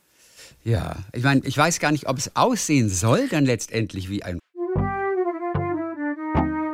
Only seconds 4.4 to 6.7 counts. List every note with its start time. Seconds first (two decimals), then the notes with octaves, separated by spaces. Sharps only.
4.56 F4
4.66 F#4
4.75 G#1 G2 D#3 G3 B3 G4
5.15 F#4
5.23 F4
5.31 E4
5.39 F4
5.55 G2 D3 F3 F4
5.70 D#4
5.75 E4
5.95 D4
6.15 D#4
6.35 D#2 D3 F3 A3 C4